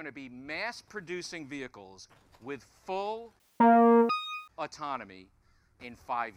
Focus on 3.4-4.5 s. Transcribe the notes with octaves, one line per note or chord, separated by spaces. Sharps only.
A#3
D#6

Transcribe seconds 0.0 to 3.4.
to be mass producing vehicles with full